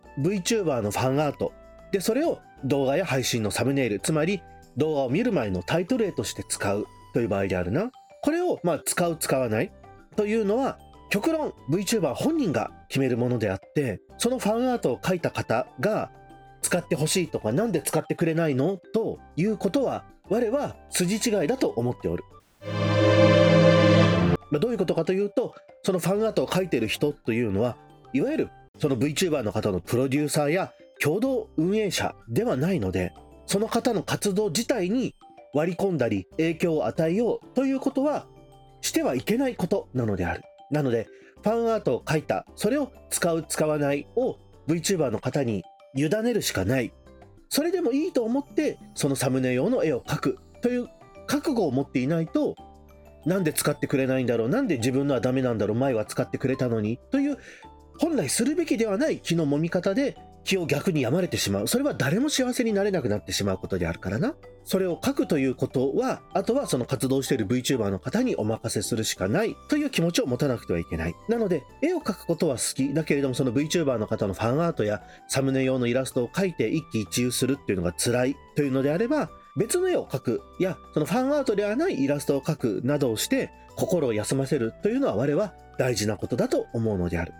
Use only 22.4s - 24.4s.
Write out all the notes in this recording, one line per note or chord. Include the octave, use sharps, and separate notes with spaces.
G#2 E3 C5 D5
D5 E5
F2 D3 F3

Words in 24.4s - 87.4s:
まあ、どういうことかというとそのファンアートを描いてる人というのは いわゆるその VTuber の方のプロデューサーや 共同運営者ではないのでその方の活動自体に割り込んだり影響を与えようということはしてはいけないことなのである。なので ファンアートを描いた、それを使う、使わないを VTuber の方に 委ねるしかない。それでもいいと思って、そのサムネ用の絵を描くという覚悟を持っていないと、なんで使ってくれないんだろう、なんで自分のはダメなんだろう、前は使ってくれたのに、という、本来するべきではない気の揉み方で気を逆に病まれてしまう。それは誰も幸せになれなくなってしまうことであるからな。それを書くということは、あとはその活動している VTuber の方にお任せするしかないという気持ちを持たなくてはいけない。なので、絵を描くことは好きだけれども、その VTuber の方のファンアートやサムネ用のイラストを描いて一喜一憂するっていうのが辛いというのであれば、別の絵を描くや、そのファンアートではないイラストを描くなどをして、心を休ませるというのは我は大事なことだと思うのである。